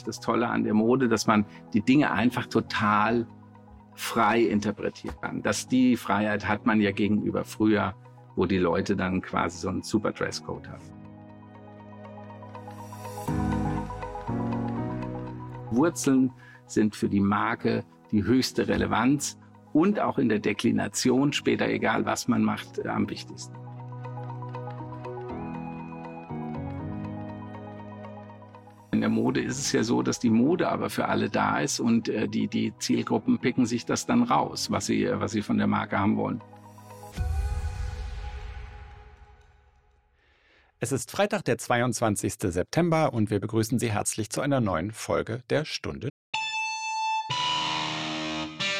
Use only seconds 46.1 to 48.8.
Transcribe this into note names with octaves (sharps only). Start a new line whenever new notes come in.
A5
D#2 B5
G3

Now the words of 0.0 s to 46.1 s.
ich das Tolle an der Mode, dass man die Dinge einfach total frei interpretieren kann. Dass die Freiheit hat man ja gegenüber früher, wo die Leute dann quasi so einen super Dresscode hatten. Wurzeln sind für die Marke die höchste Relevanz und auch in der Deklination später, egal was man macht, äh, am wichtigsten. In der Mode ist es ja so, dass die Mode aber für alle da ist und äh, die, die Zielgruppen picken sich das dann raus, was sie, was sie von der Marke haben wollen. Es ist Freitag, der 22. September und wir begrüßen Sie herzlich zu einer neuen Folge der Stunde